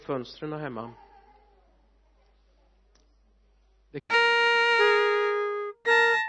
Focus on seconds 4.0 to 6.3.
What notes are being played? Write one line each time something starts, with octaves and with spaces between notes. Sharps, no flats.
A#4
G#4
A#4 A5 A#6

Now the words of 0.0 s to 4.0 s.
fönstren hemma det